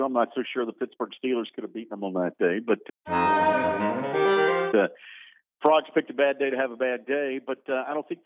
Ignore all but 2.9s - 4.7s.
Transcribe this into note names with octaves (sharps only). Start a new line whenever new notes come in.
F2 D#4
G2
F2
G2
C3
F2
G2
G#2
A#2
C3
C#3
D#3 G4
G3
D#3
F3